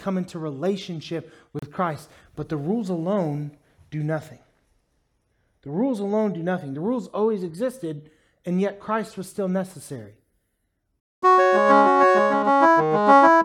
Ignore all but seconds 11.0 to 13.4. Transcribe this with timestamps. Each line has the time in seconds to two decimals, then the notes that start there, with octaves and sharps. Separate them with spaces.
11.24 F#4
11.39 C#5
11.54 G#3
11.69 C#4
11.85 F#4
12.00 C#5
12.15 G#3
12.31 C#4
12.46 C#4
12.61 E4
12.77 D#3
12.93 G#3
13.08 C#4
13.22 E4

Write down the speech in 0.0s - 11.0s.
come into relationship with Christ. But the rules alone do nothing. The rules alone do nothing. The rules always existed, and yet Christ was still necessary.